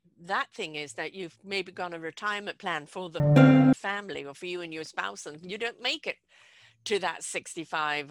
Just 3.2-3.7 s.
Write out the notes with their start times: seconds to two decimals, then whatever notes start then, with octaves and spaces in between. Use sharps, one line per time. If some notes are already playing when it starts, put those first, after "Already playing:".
Already playing: D3
3.36 C4 F5